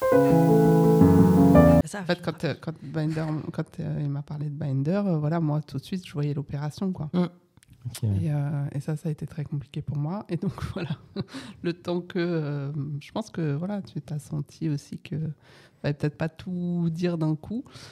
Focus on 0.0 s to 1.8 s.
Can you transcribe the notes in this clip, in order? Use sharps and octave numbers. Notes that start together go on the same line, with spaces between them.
C5
C#3 B4
E3
A3
E3
A3
F#2
F#2
C#3
E2 D5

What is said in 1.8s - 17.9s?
Ça, en fait, quand, euh, quand, Binder, quand euh, il m'a parlé de Binder, euh, voilà, moi, tout de suite, je voyais l'opération, quoi. Et, euh, et ça, ça a été très compliqué pour moi. Et donc, voilà, le temps que. euh, je pense que, voilà, tu t'as senti aussi que. fallait peut-être pas tout dire d'un coup.